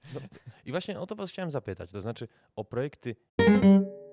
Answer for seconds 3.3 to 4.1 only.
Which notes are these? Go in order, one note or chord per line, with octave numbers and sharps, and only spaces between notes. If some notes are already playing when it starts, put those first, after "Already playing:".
A#4
G#3
C4
G3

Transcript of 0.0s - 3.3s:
No, I właśnie o to was chciałem zapytać, to znaczy o projekty